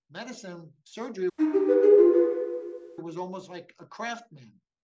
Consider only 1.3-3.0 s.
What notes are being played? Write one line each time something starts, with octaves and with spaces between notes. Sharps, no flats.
D#4
G4
B4
G#4
F4
B4